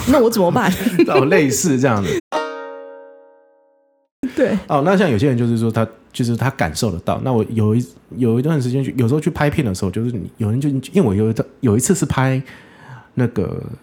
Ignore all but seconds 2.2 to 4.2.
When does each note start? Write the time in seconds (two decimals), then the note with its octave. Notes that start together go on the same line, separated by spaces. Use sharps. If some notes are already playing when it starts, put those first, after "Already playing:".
2.32 C#4 D#4 E4 A#4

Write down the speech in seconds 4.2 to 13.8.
对。哦，那像有些人就是说，他就是他感受得到。那我有一有一段时间去，有时候去拍片的时候，就是你有人就因为我有一有一次是拍那个